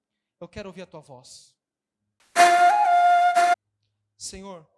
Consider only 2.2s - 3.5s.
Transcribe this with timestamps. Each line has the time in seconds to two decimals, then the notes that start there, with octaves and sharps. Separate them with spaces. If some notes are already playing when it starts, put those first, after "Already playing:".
2.37 F5
2.70 G#5
2.87 F5
3.35 F5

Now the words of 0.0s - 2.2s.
eu quero ouvir a tua voz.